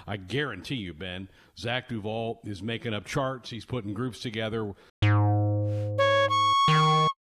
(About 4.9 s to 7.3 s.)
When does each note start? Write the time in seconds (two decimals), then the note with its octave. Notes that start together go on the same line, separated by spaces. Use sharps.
5.02 G#2
5.98 C#5
6.30 C#6
6.68 D#3